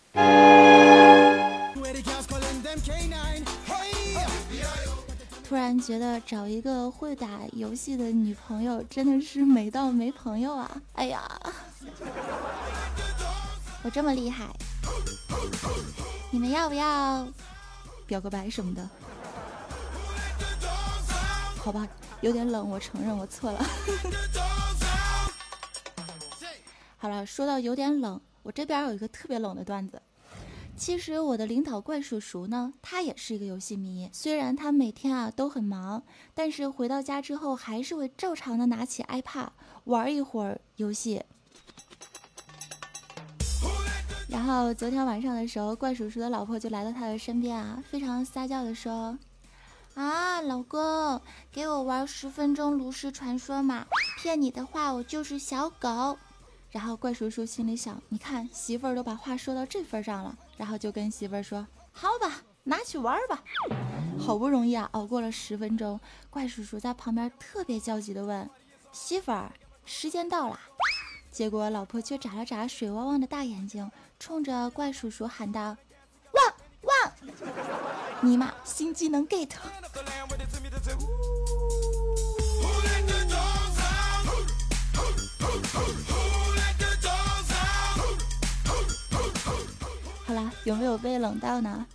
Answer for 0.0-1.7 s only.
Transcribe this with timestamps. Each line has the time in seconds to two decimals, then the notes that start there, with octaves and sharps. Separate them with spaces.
0.17 G2 F4 G#4 G#5